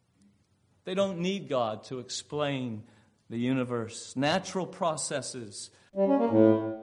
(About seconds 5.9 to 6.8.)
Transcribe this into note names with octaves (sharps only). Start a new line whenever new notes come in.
G3
C#4
A#3
A2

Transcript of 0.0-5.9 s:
They don't need God to explain the universe. Natural processes